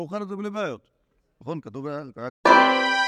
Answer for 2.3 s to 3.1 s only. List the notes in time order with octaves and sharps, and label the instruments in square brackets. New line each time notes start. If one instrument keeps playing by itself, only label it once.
[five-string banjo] C4 G4 B4 D5 [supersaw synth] G5 B5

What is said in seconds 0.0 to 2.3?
אוכל את זה בלי בעיות. נכון? כתוב, היה